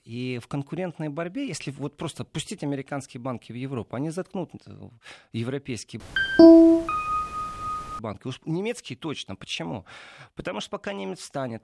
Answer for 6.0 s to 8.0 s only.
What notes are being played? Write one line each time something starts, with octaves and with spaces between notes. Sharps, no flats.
G6
E4
D#6